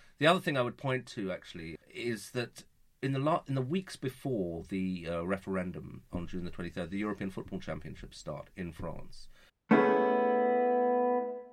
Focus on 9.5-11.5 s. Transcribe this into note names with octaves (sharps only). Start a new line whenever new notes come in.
A3 B3 C#4 E4 G#4